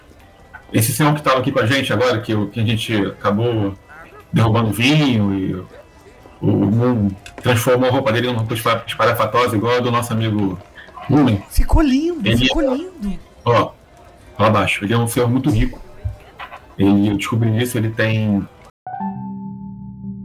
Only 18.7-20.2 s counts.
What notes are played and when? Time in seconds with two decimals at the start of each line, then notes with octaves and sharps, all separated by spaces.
18.87 F#5
18.93 G5
19.00 G3 A5
19.15 C3
19.30 G3
19.44 D#3
19.59 C2
19.74 C2
19.88 C3
20.03 G3